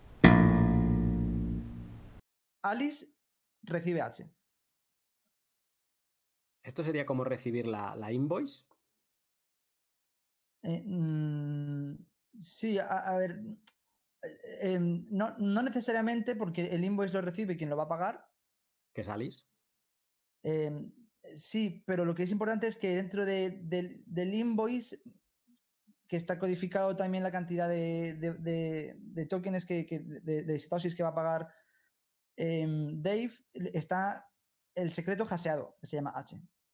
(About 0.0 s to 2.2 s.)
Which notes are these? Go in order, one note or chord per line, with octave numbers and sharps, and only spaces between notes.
A#1 A2